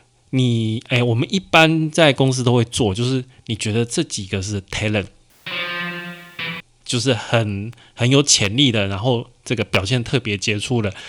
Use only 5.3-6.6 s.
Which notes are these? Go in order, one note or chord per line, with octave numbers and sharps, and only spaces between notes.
F#3
F3
E3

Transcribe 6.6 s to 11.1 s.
就是很很有潜力的，然后这个表现特别杰出的，